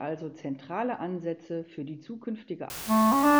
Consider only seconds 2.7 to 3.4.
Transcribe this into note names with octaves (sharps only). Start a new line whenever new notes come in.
A3
C#4
D4